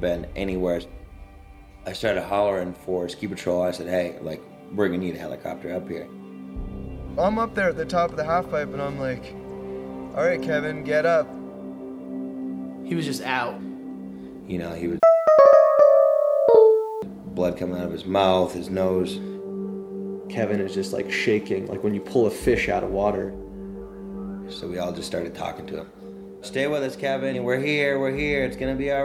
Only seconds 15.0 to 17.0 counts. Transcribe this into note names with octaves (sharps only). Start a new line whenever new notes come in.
E5
D#5
C#5
D5
D#5
D5
A#4
A4